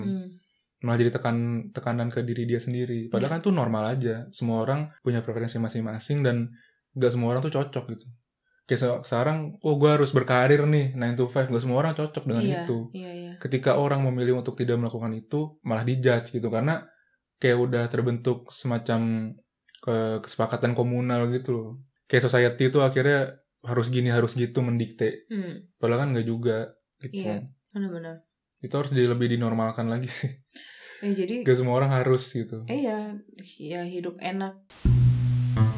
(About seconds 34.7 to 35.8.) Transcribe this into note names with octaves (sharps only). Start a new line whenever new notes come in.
B2
A2